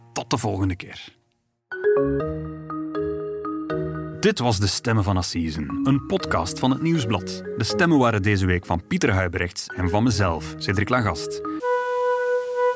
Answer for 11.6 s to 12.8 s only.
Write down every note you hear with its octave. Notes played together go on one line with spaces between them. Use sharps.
B4
B4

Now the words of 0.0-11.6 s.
Tot de volgende keer. Dit was De Stemmen van Assisen, een podcast van het Nieuwsblad. De stemmen waren deze week van Pieter Huibrechts en van mezelf, Cedric Lagast.